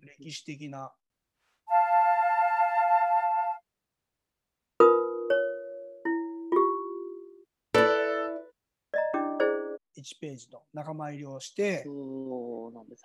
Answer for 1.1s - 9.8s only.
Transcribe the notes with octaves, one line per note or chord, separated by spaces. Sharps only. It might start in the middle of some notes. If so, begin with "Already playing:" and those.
F5 A5
D#4 F4 A#4 B4 D#6
C#5
E4
F4 G4
E4 A4 B4 D5
D5 D#5 A#5
C#4 D4 E4 G4 D6
E4 G#4 C5 D5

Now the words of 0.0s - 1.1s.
歴史的な